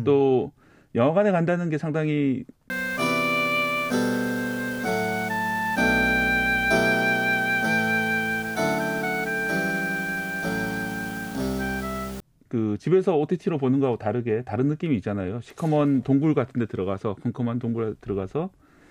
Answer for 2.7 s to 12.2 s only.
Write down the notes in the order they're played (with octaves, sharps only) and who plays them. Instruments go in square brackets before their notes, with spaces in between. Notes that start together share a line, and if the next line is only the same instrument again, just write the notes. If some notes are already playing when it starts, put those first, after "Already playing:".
Already playing: [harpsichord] F#3 B3 [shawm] C5
[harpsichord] C3 E3 B3 F#4 B4 [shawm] D5
[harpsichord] B2 G3 B3 F#4 A4 [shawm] C5
[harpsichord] A2 F#3 A3 [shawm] F#5
[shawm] A5
[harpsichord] B1 B2 A3 D4 [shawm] G5
[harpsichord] B2 F#3 A3 E4 G4
A2 E3 A3
[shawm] G5
[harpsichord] F#2 D3 A3 E4 A4 [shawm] F#5
[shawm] G5
F#5
G5
[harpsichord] F#2 E3 G3
A1 A2 F#3
C2 C3 G3
[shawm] G5
E5